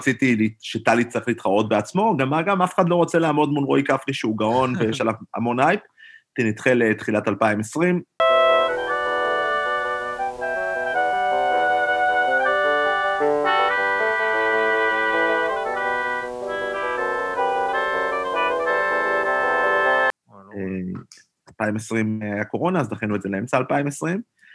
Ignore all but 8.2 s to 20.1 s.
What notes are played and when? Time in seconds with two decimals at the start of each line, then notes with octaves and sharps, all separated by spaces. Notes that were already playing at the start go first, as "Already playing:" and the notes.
Already playing: C5 E5
8.30 B2
8.48 E2
8.67 B2 F#5
8.78 G5
8.87 B2 D5 F#5
9.05 E2
9.24 A3
9.43 A3
9.62 B2
9.80 B2
9.99 B2
10.18 B2 G5
10.37 B2 E5 G5
10.56 F#3
10.76 B2
10.85 G5
10.94 E2 D5 F#5
11.13 G3
11.32 C3
11.50 E2
11.69 E2
11.88 E2
12.07 E2
12.26 C3
12.40 G5
12.45 G3 D5 F#5
12.64 D3
12.82 G3
13.02 G3
13.20 D3
13.39 G3
13.45 F#4 A4
13.58 G2
13.70 G4 B4
13.77 G2
13.96 A3
14.15 A3
14.33 A2
14.52 A3
14.72 A2
14.90 A2
15.10 E3
15.28 A3
15.47 G3 C5
15.56 B4
15.66 B2 A4
15.75 G4 B4
15.84 B2
16.04 B2
16.22 B2
16.41 G3
16.47 E4
16.60 B2
16.72 E4 G4
16.79 B2
16.97 F#2 A4 C5
17.17 F#2
17.35 F#2 G4 B4
17.54 F#2
17.68 B4
17.73 G3 A4 C5
17.92 F#2
18.10 F#2 D5
18.23 C5
18.30 E3
18.35 B4 D5
18.48 E2 C5
18.58 D5
18.66 G3 A4 C5
18.86 E2
19.05 G3
19.24 C3 A4 C5
19.43 E2
19.62 G3
19.81 C3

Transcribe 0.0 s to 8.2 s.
רציתי שטל יצטרך להתחרות בעצמו, גם מה גם, אף אחד לא רוצה לעמוד מול רועי כפרי שהוא גאון ויש עליו המון הייפ. נדחה לתחילת 2020,